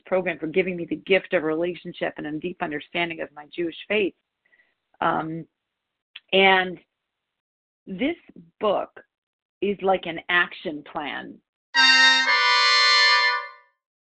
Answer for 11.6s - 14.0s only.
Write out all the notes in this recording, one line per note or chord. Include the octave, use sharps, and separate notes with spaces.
C4 C5 A#5
B4 C#5 D5 B5 C6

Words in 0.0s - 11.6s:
program for giving me the gift of relationship and a deep understanding of my Jewish faith. Um, and this book is like an action plan